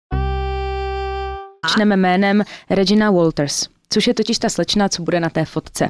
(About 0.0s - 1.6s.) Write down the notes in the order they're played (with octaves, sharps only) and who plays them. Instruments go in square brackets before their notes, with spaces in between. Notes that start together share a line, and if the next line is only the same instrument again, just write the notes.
[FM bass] C2 [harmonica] G4